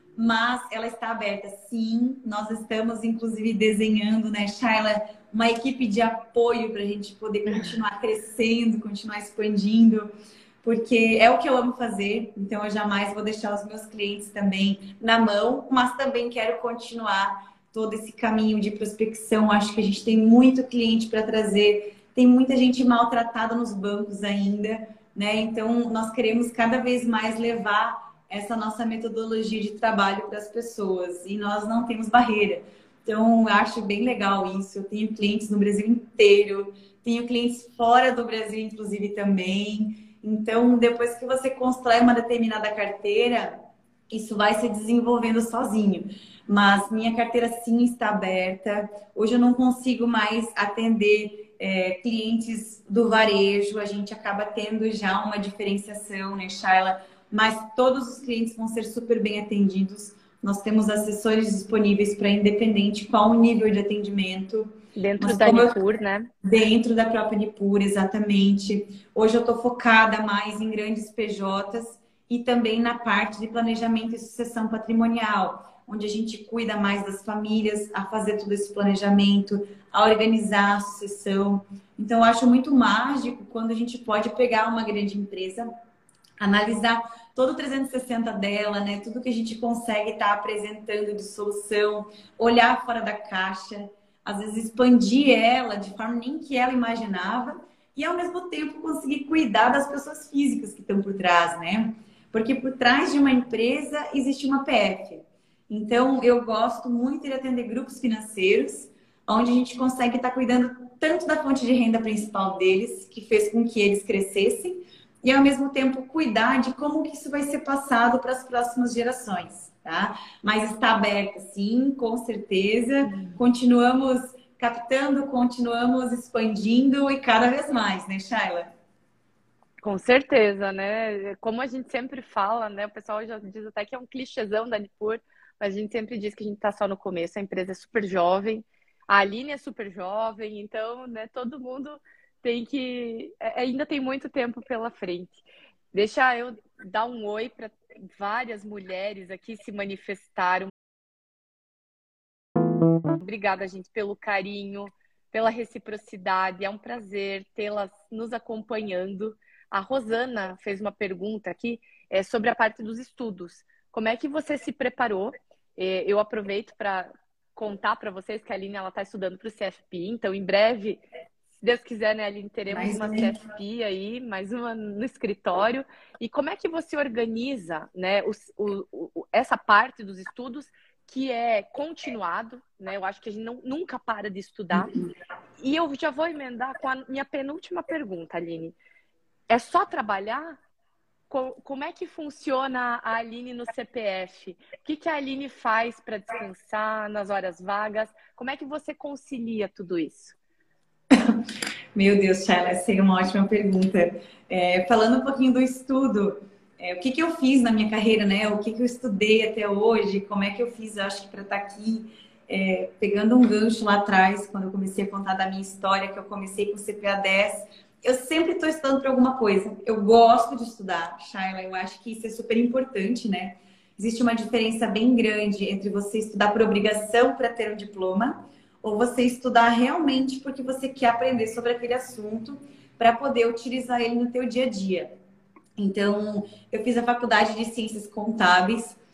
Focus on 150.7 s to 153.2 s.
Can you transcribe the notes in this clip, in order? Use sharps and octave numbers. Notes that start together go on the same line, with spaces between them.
E3 A3 B3 F4
E3
D#3 D4 E4